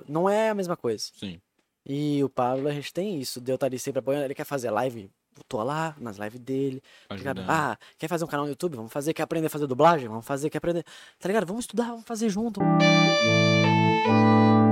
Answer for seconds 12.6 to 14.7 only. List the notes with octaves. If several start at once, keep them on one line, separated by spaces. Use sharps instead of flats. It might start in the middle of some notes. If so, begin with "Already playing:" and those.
Already playing: E3 G3 D4 G4
D5
A2 E3 A3
A4
A2 A3 D4 G4 B4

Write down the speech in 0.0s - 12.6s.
Não é a mesma coisa. Sim. E o Pablo, a gente tem isso. Deu tá ali sempre apoiando. Ele quer fazer live, tô lá nas lives dele. Tá ligado? Ah, quer fazer um canal no YouTube? Vamos fazer. Quer aprender a fazer dublagem? Vamos fazer. Quer aprender. Tá ligado? Vamos estudar, vamos fazer junto.